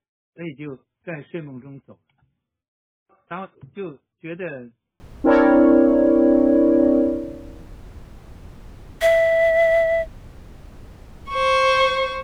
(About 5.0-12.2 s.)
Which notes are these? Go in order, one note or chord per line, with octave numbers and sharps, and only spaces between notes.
C4 D4 E4 A#4 C#5 D5
E5
C5 C#6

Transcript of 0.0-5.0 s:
所以就在睡梦中走了，然后就觉得